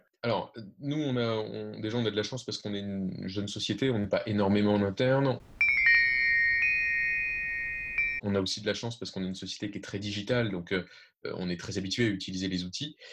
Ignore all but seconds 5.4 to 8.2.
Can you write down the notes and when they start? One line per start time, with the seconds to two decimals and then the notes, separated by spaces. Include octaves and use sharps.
5.61 D7
5.68 C#7
5.77 C7
5.86 A#6
5.95 D7
6.62 D#7
7.98 D7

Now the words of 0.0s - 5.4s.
alors, nous, on a, déjà, on a de la chance parce qu'on est une jeune société, on n'est pas énormément en interne.